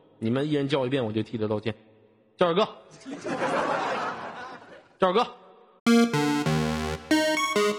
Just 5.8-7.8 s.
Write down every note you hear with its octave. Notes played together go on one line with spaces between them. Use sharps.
A#3
D3
D#2
D#4
C#6
G#3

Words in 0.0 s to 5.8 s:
你们一人叫一遍，我就替他道歉。叫二哥，叫二哥，